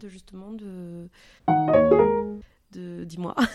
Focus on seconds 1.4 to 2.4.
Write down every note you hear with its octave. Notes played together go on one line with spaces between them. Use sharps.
D#3 F#5
D#5
D#2 C#5
G#4
G#3 A#4